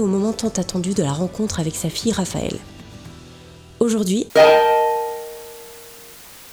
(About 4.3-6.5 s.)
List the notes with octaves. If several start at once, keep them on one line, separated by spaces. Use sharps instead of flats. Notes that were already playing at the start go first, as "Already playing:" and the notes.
A#4 D#5 G5 A5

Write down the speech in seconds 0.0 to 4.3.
au moment tant attendu de la rencontre avec sa fille Raphaël. Aujourd'hui,